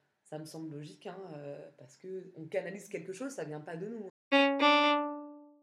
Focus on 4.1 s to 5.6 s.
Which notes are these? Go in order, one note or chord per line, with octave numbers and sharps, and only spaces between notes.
C#4
D4